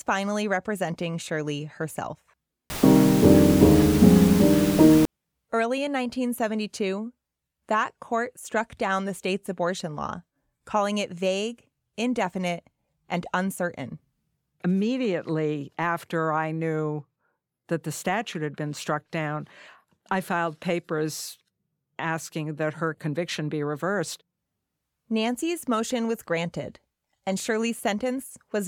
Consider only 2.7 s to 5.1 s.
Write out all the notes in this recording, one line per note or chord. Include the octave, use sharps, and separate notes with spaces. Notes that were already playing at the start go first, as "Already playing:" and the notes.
C3 D#3 G3
F2 D#3 G3 D4
D#2 D3 G#3 D#4
G2 F3 G#3 C4
D#3 G3 D4
D#3 A#3 D#4 A#4 D#5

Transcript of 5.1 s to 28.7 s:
Early in 1972, that court struck down the state's abortion law, calling it vague, indefinite, and uncertain. Immediately after I knew that the statute had been struck down, I filed papers asking that her conviction be reversed. Nancy's motion was granted, and Shirley's sentence was